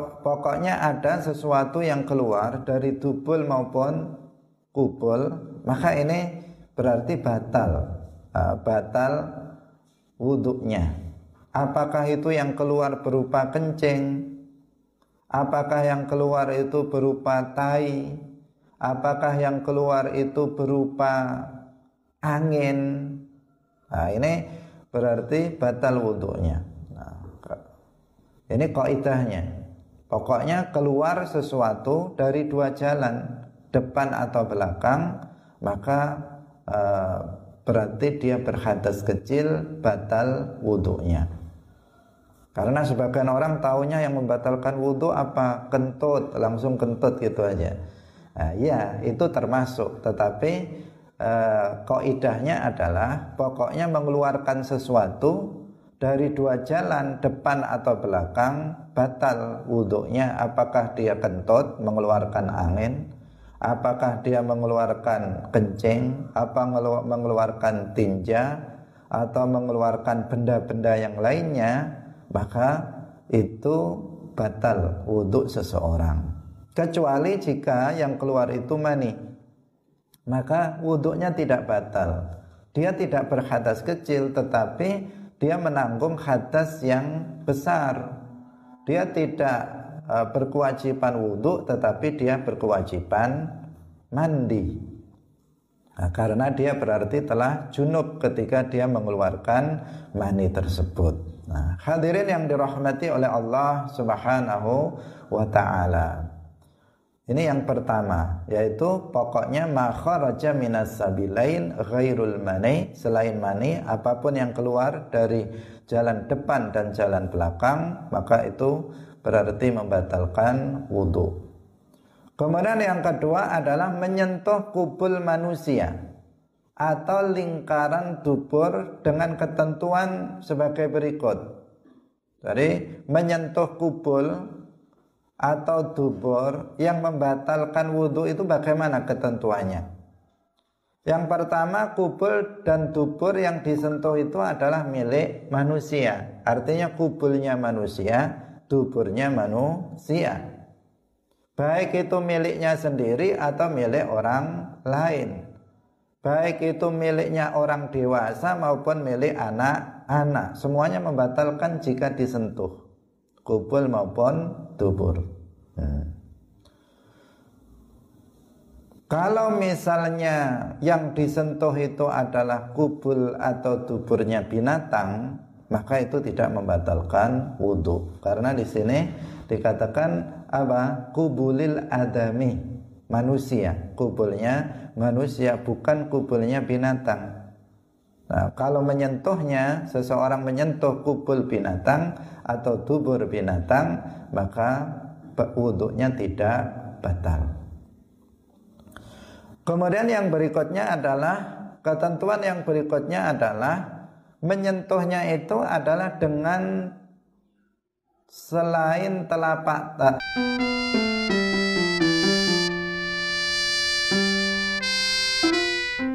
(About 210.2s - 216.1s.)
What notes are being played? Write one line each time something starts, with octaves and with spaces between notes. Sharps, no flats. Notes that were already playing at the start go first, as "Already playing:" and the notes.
Already playing: G5
B3
B3 F5
A3
G3 E5
G3
F3
E3 D5
G3
F3
D5
G3
C5
E4
F4 B4
C4